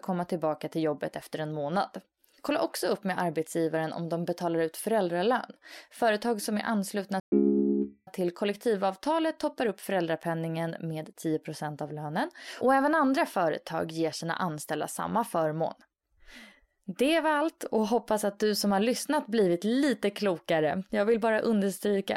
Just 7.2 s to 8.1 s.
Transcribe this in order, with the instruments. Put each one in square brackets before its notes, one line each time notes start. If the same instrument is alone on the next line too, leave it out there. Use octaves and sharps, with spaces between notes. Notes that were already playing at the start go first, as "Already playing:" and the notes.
[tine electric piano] G#3 C#4 F4 G#4